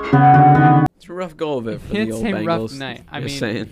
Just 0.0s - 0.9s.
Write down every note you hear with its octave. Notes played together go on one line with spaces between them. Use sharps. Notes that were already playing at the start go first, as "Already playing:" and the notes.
Already playing: G#3 C#4
C#3 B3
D3 F#4
D#3 B3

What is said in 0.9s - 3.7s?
It's a rough go of it for the It's old a Bengals. rough night. I Just mean- saying.